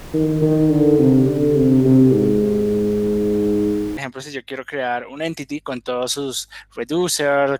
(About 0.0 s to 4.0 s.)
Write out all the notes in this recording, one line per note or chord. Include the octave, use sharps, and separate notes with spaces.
D#3
D#3
D3
C3
D3
C3
C3
G#2